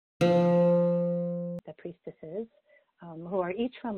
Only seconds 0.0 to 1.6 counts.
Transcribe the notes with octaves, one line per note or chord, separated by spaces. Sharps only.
F3